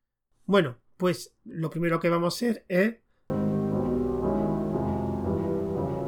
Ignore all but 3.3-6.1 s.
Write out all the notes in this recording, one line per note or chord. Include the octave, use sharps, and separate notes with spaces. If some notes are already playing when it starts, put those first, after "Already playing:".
Already playing: G#2 D#3 G3 C4
B1 B2 G3
F#2 D#3 G#3 C#4 E4
F2 C3 F3 G#3
G2 E3 G3
F#2 C#3 F3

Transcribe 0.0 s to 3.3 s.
Bueno, pues lo primero que vamos a hacer es